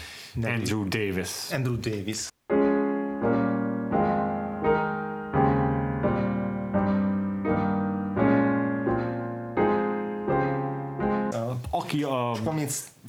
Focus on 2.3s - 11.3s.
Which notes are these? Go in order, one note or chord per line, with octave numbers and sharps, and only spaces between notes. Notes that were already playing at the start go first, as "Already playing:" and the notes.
F3 G#3 C#4 G#4
A#2 G3 A#3 C#4
F2 D#3 G#3 C4 F4
D#3 G#3 D#4 A#4
D#2 C#3 G#3 C4 G4
A#2 G3 C4
G2 G3 C4 D#4
G2 D#3 A#3 D#4
A#2 F3 G#3 C#4
A#2 F3 C4
F3 G#3 C4 D#4 G#4
C#3 F3 C4 G4 C5
F3 G#3 C4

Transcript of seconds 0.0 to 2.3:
Nem Andrew Davis. Andrew Davis.